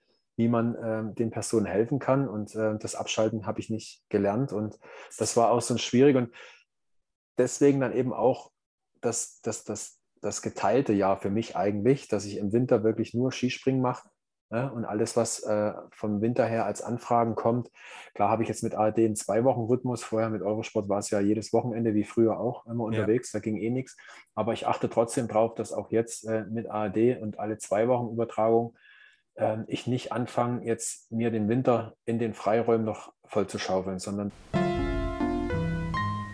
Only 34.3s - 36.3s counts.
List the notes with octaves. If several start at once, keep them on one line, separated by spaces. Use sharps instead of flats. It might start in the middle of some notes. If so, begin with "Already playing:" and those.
D3 F#3 G3 F4 E5
E1 A1 C#4
E1 B3 D4 F4
D1 G2 E3 B4
G#2 C6 A#6